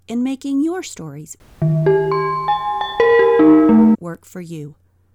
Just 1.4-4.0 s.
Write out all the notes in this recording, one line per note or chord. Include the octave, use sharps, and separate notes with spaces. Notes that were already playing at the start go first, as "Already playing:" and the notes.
D#3
G4
C6
G#5
G#5
A#4
G4
D#4
A3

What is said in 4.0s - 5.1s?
work for you.